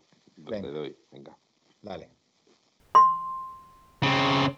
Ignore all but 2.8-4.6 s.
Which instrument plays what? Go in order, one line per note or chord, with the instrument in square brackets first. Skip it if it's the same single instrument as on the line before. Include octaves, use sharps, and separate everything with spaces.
[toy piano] C6
[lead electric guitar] C#3 C4